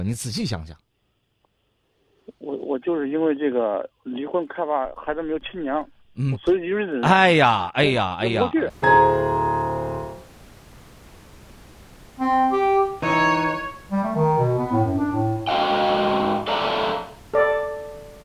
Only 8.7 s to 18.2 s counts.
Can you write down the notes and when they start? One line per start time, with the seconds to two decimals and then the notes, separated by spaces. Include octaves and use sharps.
8.82 D1 G#4 C5 A#5 G#6
12.20 C4
12.52 G4
13.02 E3 D#4 C#5
13.91 G3
14.04 A3
14.15 D#3
14.38 B2
14.59 B3
14.71 A2
14.85 F#2
14.98 D4
15.12 A2
15.47 G#2 F#4 D#5 F5 G5
16.48 A4 D5 E5 F5 A5 A#5
17.34 A4 D5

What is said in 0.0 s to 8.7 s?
你仔细想想。我我就是因为这个离婚，害怕孩子没有亲娘，嗯，所以一直忍。哎呀，哎呀，哎呀